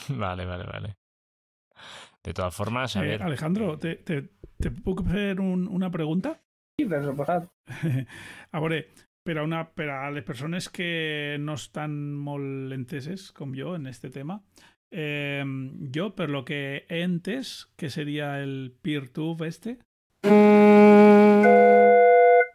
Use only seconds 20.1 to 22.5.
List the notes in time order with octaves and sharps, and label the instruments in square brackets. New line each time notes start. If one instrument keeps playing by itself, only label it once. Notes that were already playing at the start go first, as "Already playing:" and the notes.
[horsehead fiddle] G#3
[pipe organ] B4 F5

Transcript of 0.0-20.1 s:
Vale, vale, vale. De todas formas, a Eh, ver. Alejandro, te, te, te puc fer un, una pregunta? Sí, per suposat. A veure, per a, una, per a les persones que no estan molt enteses, com jo, en este tema, eh, jo, per lo que he entès, que seria el PeerTube este,